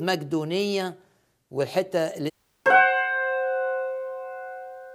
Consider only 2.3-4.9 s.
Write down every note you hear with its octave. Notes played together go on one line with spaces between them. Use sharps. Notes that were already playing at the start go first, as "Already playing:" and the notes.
C5 F#5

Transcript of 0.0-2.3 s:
مقدونية. والحته اللي